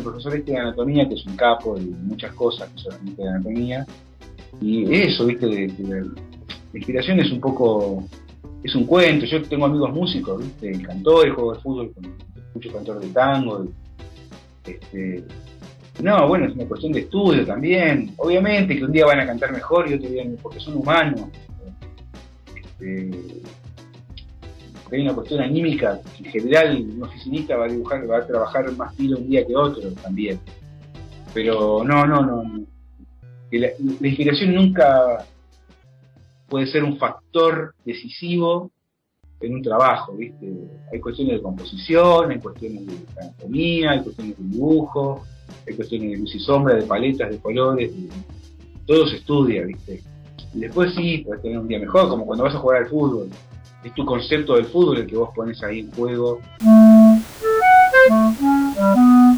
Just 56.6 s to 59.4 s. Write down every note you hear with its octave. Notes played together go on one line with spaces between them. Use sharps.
A3
A4
F#5
C5
A3
C#4
G3
B3